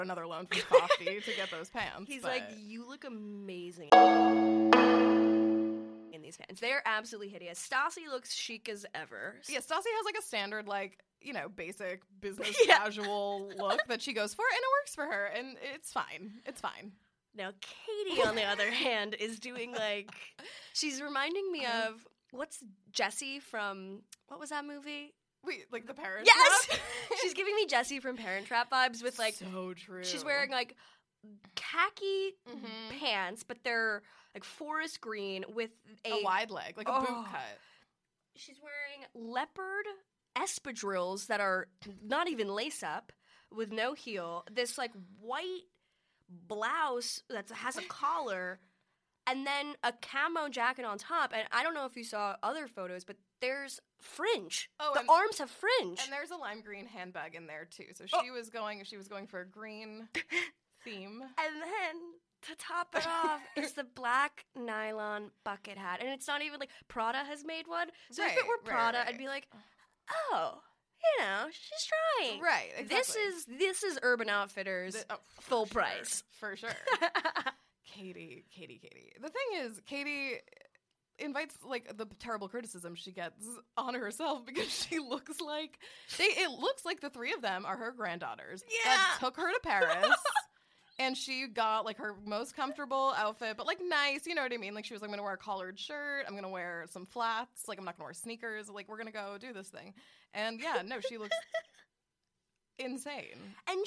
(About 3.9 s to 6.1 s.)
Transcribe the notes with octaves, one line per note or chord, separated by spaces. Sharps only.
A2 C#5 F#5
B3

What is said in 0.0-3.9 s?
another loan from Coffee to get those pants. He's but- like, you look amazing